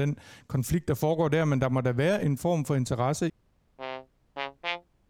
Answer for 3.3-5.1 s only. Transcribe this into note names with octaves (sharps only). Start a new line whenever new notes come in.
C3
C#3
F3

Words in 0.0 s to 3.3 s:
den konflikt, der foregår der, men der må da være en form for interesse